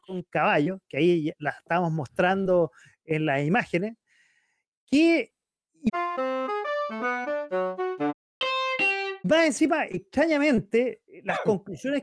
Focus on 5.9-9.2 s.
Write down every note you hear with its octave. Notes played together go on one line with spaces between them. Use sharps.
F4
C4
G#4
D5
A3
B3
D4
F#3
F#4
D3
C5
G4